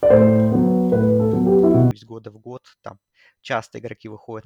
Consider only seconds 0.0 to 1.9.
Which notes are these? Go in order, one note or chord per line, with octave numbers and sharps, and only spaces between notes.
D5
A2 C5
F#3 B3
A2 B4
A4
F#3 B3
G4
E4
B2 F#4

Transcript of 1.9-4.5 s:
из года в год, там часто игроки выходят